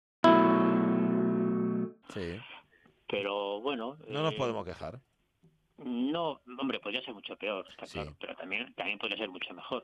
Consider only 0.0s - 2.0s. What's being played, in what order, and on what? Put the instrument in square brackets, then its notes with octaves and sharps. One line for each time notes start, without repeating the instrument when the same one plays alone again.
[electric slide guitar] B2 F#3 A3 [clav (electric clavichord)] E4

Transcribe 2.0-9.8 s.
Sí. Pero bueno. No nos eh, podemos quejar. No, hombre, podría ser mucho peor, está Sí. claro. Pero también, también podría ser mucho mejor.